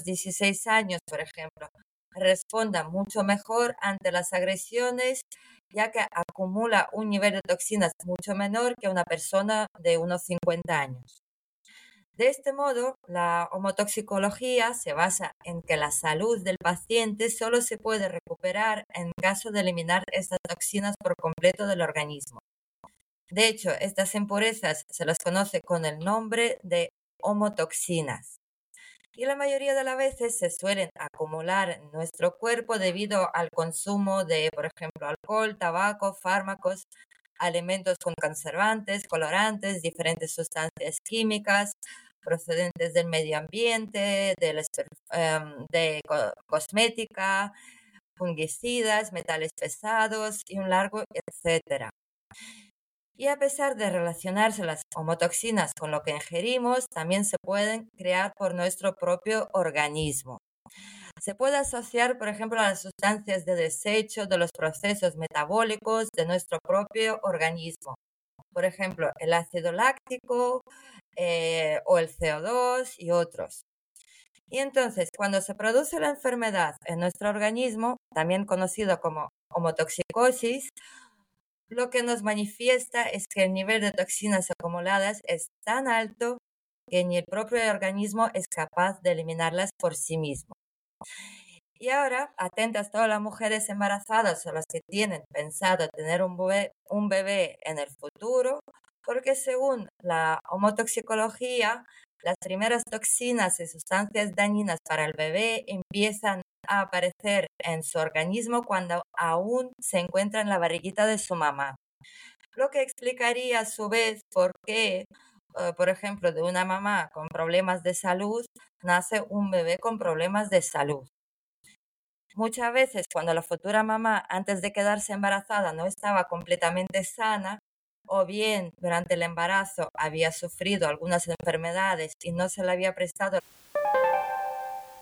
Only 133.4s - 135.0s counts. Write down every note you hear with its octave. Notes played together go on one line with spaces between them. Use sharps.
D5
G#5
C5
A5
G5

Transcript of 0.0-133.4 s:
16 años, por ejemplo, responda mucho mejor ante las agresiones, ya que acumula un nivel de toxinas mucho menor que una persona de unos 50 años. De este modo, la homotoxicología se basa en que la salud del paciente solo se puede recuperar en caso de eliminar estas toxinas por completo del organismo. De hecho, estas impurezas se las conoce con el nombre de homotoxinas. Y la mayoría de las veces se suelen acumular en nuestro cuerpo debido al consumo de, por ejemplo, alcohol, tabaco, fármacos, alimentos con conservantes, colorantes, diferentes sustancias químicas procedentes del medio ambiente, de, em, de cosmética, fungicidas, metales pesados y un largo etcétera. Y a pesar de relacionarse las homotoxinas con lo que ingerimos, también se pueden crear por nuestro propio organismo. Se puede asociar, por ejemplo, a las sustancias de desecho de los procesos metabólicos de nuestro propio organismo. Por ejemplo, el ácido láctico eh, o el CO2 y otros. Y entonces, cuando se produce la enfermedad en nuestro organismo, también conocido como homotoxicosis, lo que nos manifiesta es que el nivel de toxinas acumuladas es tan alto que ni el propio organismo es capaz de eliminarlas por sí mismo. Y ahora, atentas todas las mujeres embarazadas o las que tienen pensado tener un bebé, un bebé en el futuro, porque según la homotoxicología, las primeras toxinas y sustancias dañinas para el bebé empiezan a aparecer en su organismo cuando aún se encuentra en la barriguita de su mamá. Lo que explicaría a su vez por qué, eh, por ejemplo, de una mamá con problemas de salud, nace un bebé con problemas de salud. Muchas veces cuando la futura mamá antes de quedarse embarazada no estaba completamente sana, o bien durante el embarazo había sufrido algunas enfermedades y no se le había prestado